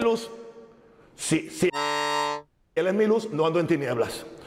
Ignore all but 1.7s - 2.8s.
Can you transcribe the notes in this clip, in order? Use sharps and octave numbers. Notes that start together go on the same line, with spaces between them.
D3 A#5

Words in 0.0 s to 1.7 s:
luz. Si, si